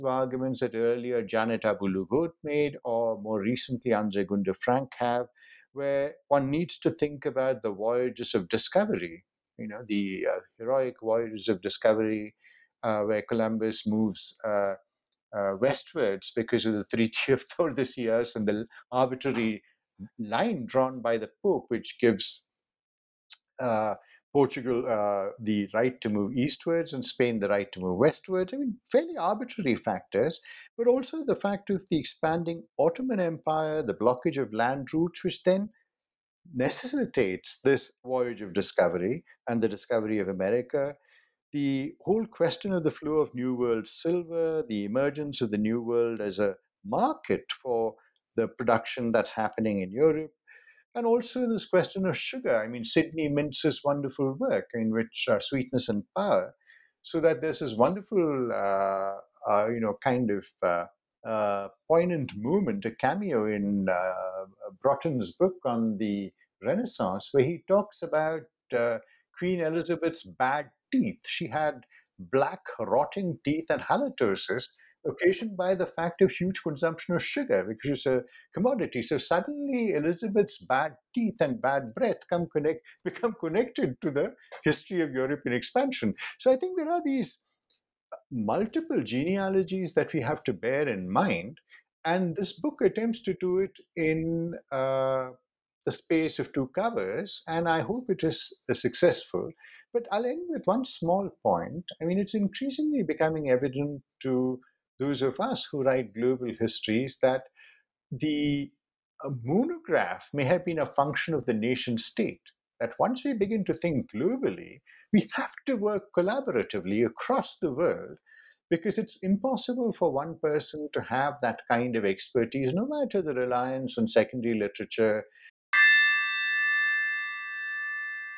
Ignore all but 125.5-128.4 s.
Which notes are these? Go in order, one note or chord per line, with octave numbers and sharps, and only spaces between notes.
D6 G6 A6 B6 C7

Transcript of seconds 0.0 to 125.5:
of arguments that earlier Janet Abu-Lughod made, or more recently Andre Gunder Frank have, where one needs to think about the voyages of discovery, you know, the uh, heroic voyages of discovery, uh, where Columbus moves. Uh, uh, westwards because of the Treaty of Tordesillas and the arbitrary line drawn by the Pope, which gives Portugal uh, the right to move eastwards and Spain the right to move westwards. I mean, fairly arbitrary factors, but also the fact of the expanding Ottoman Empire, the blockage of land routes, which then necessitates this voyage of discovery and the discovery of America. The whole question of the flow of New World silver, the emergence of the New World as a market for the production that's happening in Europe, and also this question of sugar. I mean, Sidney Mintz's wonderful work in which uh, sweetness and power, so that there's this wonderful, uh, uh, you know, kind of uh, uh, poignant moment, a cameo in uh, Brotton's book on the Renaissance, where he talks about Queen Elizabeth's bad teeth. She had black, rotting teeth and halitosis, occasioned by the fact of huge consumption of sugar, which is a commodity. So suddenly Elizabeth's bad teeth and bad breath come connect, become connected to the history of European expansion. So I think there are these multiple genealogies that we have to bear in mind. And this book attempts to do it in uh, the space of two covers, and I hope it is successful. But I'll end with one small point. I mean, it's increasingly becoming evident to those of us who write global histories that the monograph may have been a function of the nation state. That once we begin to think globally, we have to work collaboratively across the world because it's impossible for one person to have that kind of expertise, no matter the reliance on secondary literature